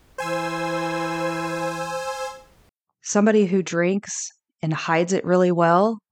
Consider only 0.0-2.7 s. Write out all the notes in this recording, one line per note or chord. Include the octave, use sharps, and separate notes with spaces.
E3 C5 G#5 E6